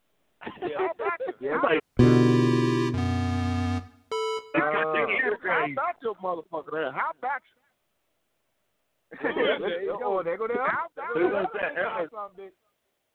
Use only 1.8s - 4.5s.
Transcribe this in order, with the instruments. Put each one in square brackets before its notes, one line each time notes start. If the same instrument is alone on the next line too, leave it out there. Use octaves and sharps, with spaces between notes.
[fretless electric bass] B2 D3 [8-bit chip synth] E4 F4 G4
[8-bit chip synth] F#2 B3
A4 B5